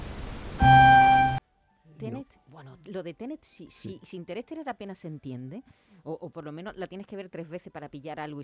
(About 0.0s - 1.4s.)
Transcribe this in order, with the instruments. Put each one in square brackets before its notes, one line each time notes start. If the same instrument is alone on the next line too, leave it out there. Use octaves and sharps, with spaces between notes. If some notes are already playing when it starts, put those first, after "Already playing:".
[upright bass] C3 [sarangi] G5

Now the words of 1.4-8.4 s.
Tenet? Bueno, lo de Tenet, si, si, si Interestelar apenas se entiende, o, o por lo menos la tienes que ver tres veces para pillar algo, y